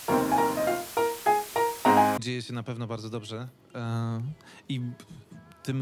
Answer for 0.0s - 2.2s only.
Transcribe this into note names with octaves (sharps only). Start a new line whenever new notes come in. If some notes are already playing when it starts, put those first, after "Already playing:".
F1 D#2 D#3 C4 A#4 A#5
G#5
A#4 A#5
D#5
F4 F5
A#4 A#5
G#4 G#5
A#4 A#5
G#2 G#3 C4 A#5
G#5